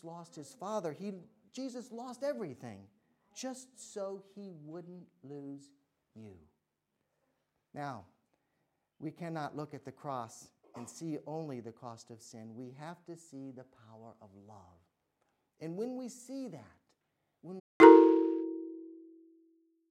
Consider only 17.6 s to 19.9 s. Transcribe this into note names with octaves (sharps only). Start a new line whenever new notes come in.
E4 F#4 A4 A#4 A#5